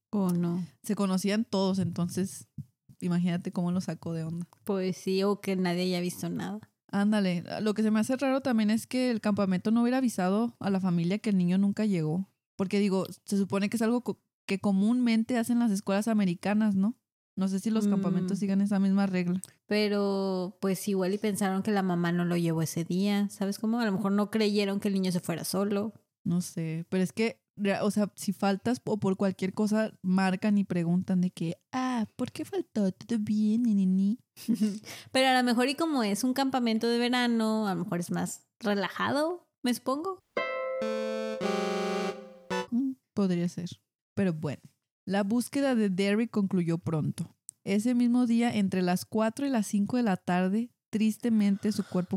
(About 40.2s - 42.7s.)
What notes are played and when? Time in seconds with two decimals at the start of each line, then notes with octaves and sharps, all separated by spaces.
40.37 C5 E5
40.82 A3
41.41 F#3 G#3 G4
42.51 F#3 B4 A5